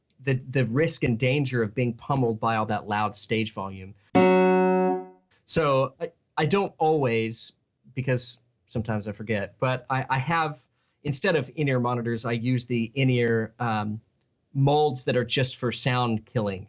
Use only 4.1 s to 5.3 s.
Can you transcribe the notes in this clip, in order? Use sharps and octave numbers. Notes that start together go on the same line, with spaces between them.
F#3 C#4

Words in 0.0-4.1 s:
the the risk and danger of being pummeled by all that loud stage volume.